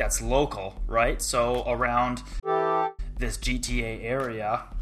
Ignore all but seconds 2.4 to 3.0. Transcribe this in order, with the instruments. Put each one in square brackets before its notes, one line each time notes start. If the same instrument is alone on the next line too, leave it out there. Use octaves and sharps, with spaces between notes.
[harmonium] E3 G4 A4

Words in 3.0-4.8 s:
this GTA area,